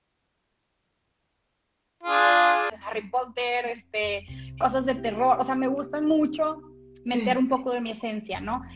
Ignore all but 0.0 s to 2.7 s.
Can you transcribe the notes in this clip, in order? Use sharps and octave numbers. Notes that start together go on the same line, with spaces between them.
D4 F4 G#4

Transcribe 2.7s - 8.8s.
Harry Potter, este, cosas de terror, o sea, me gustan mucho meter un poco de mi esencia, ¿no?